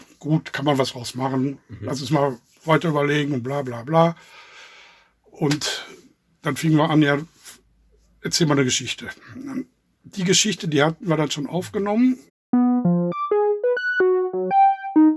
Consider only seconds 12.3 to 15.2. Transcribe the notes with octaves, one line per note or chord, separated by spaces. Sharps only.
B3
F3
D6
G#4
B4
F#6
F#4
F#3
G5
D#4